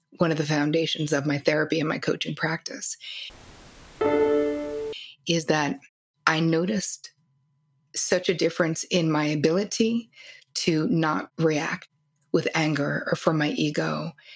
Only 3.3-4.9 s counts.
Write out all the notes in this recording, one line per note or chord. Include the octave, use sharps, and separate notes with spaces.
D4 A4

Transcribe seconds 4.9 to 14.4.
is that I noticed such a difference in my ability to not react with anger or from my ego,